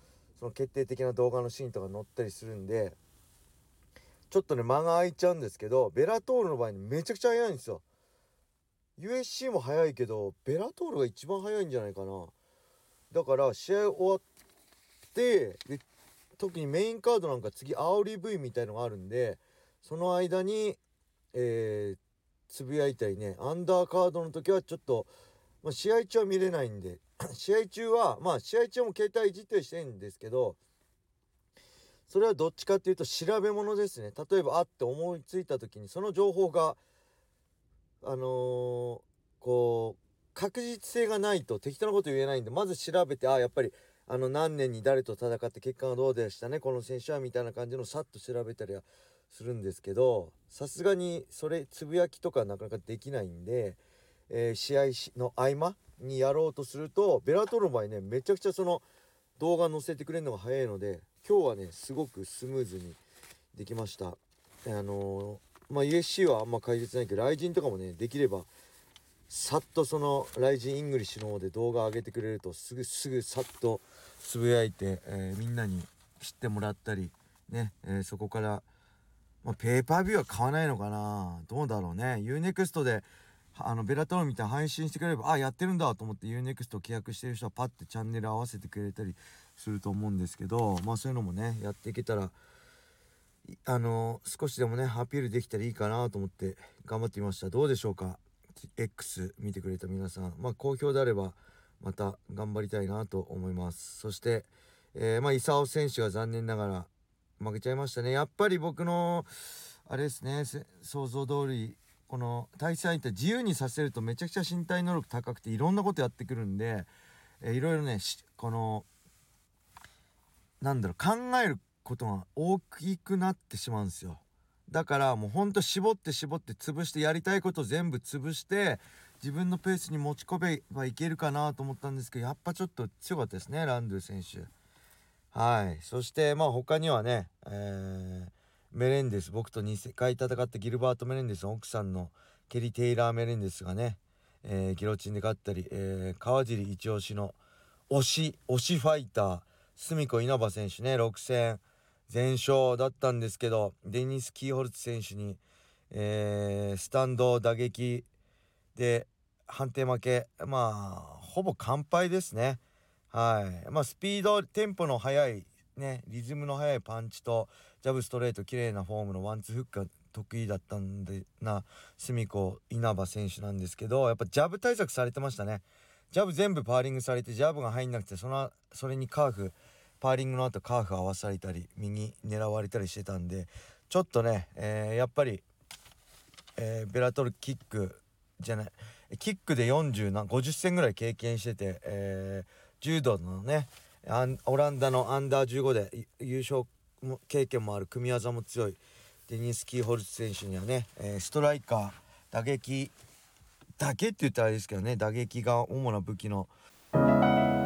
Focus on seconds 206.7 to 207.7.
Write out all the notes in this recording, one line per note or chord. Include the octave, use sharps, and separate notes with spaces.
E2 C#3 E3 G#3 D#5
E5
F#5
E5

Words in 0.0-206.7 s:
その決定的な動画のシーンとか載ったりするんで、ちょっとね間が空いちゃうんですけどベラトールの場合にめちゃくちゃ速いんですよ USC も速いけどベラトールが一番速いんじゃないかな。だから試合終わってで 特にメインカードなんか次煽り V みたいのがあるんで その間にえー、つぶやいたりねアンダーカードの時はちょっと、まあ、試合中は見れないんで試合中はまあ試合中も携帯いじったりしてるんですけどそれはどっちかっていうと調べ物ですね。例えばあって思いついた時にその情報があの、こう確実性がないと適当なこと言えないんでまず調べてあやっぱりあの何年に誰と戦って結果がどうでしたねこの選手はみたいな感じのさっと調べたりはするんですけどさすがにそれつぶやきとかなかなかできないんで、えー、試合の合間にやろうとするとベラトルの場合ねめちゃくちゃその動画載せてくれるのが早いので今日はねすごくスムーズにできました。あのー、まあ UFC はあんま解説ないけど RIZIN とかもねできれば さっとその RIZIN イングリッシュの方で動画上げてくれるとすぐすぐさっと つぶやいて、えー、みんなに知ってもらったりね、えー、そこから、まあ、ペーパービューは買わないのかな。どうだろうね。UNEXT で あのベラトールみたいな配信してくれればあやってるんだと思って UNEXT 契約してる人はパッてチャンネル合わせてくれたり すると思うんですけどまあそういうのもねやっていけたらあの少しでもねアピールできたらいいかなと思って頑張ってみました。どうでしょうか？X 見てくれた皆さん。まあ好評であればまた頑張りたいなと思います。そして、えー、まあ、伊佐選手が残念ながら負けちゃいましたね。やっぱり僕の、あれですね、想像通り、この対戦相手自由にさせるとめちゃくちゃ身体能力高くていろんなことやってくるんで、えー、いろいろね、この、なんだろう、考えることが大きくなってしまうんですよ。だからもうほんと絞って絞って潰してやりたいこと全部潰して自分のペースに持ち込めばいけるかなと思ったんですけどやっぱちょっと強かったですねランドゥ選手。はい。そしてまあ他にはね、えー、メレンデス僕と2回戦ったギルバート・メレンデスの奥さんの ケリ・テイラー・メレンデスがね、えー、ギロチンで勝ったり、えー、川尻一押しの推し推しファイター 隅子稲葉選手ね6戦。全勝だったんですけどデニス・キーホルツ選手に、えー、スタンド打撃で判定負けまあほぼ完敗ですね。はい。まあスピードテンポの速いねリズムの速いパンチとジャブストレート綺麗なフォームのワンツーフックが得意だったんでなスミコ・イナバ選手なんですけどやっぱジャブ対策されてましたね。ジャブ全部パーリングされてジャブが入んなくてそのそれにカーフパーリングの後カーフ合わされたり右狙われたりしてたんでちょっとね、えー、やっぱり、えー、ベラトルキック じゃないキックで40な50戦ぐらい経験してて、えー、柔道のね オランダのアンダー15で優勝 経験もある組み技も強いデニス・キーホルツ選手にはね、えー、ストライカー打撃だけって言ったらあれですけどね打撃が主な武器の